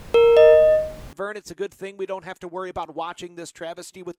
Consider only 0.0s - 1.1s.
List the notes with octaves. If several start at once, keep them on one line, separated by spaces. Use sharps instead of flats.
A#4
D#5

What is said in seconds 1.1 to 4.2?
Vern, it's a good thing we don't have to worry about watching this travesty with